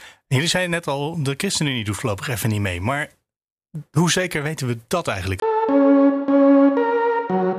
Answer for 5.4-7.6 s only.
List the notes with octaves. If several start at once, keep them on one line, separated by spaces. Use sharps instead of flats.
A4
C#4
C#4
A#4
F#3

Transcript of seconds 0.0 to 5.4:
Jullie zeiden net al, de ChristenUnie doet voorlopig even niet mee. Maar hoe zeker weten we dat eigenlijk?